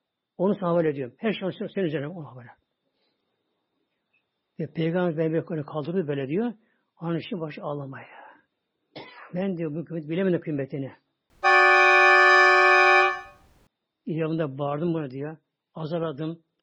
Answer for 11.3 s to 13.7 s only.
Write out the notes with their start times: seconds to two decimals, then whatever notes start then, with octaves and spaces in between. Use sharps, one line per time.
11.44 F#4 D5 G5 D#6